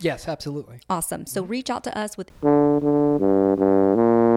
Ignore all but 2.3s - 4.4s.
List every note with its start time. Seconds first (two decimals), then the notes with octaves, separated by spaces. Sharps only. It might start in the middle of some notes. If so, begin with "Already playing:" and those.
2.44 D3
2.82 D3
3.20 G2
3.57 G2
3.95 A#2